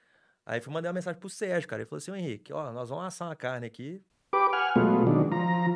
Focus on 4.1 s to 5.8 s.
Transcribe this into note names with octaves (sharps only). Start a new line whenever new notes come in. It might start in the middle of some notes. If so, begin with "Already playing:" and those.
G4 B4 D6
F#5 G#5 F6
B2 F#3 G#3 A3 B3 F4
D#3 F#3 G#3 D4
F3 A#5